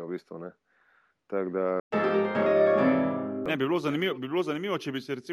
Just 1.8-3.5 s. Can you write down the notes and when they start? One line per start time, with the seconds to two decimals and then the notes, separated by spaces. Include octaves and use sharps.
1.92 G#2 F3 G#3 A4
2.04 G4
2.14 A#4
2.24 C5
2.35 G#2 F3 G#3 C#5
2.46 D#5
2.56 D5
2.66 C#5
2.77 F2 C3 E3 G#3 D5